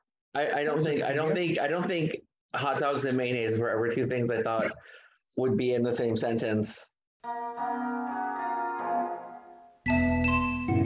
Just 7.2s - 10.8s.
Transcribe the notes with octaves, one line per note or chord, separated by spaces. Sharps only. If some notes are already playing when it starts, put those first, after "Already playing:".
A#3
A#3 B3 C#4 A#4
C#4 F#4 G#4
F4 A#5
B2 F3 G#3 C#4
E1 B3 E5 A5 B6
C6 E7
G2 A#2 C#3 E4 F#5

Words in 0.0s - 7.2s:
I, I don't That's think I don't think I don't think hot dogs and mayonnaise were ever two things I thought would be in the same sentence.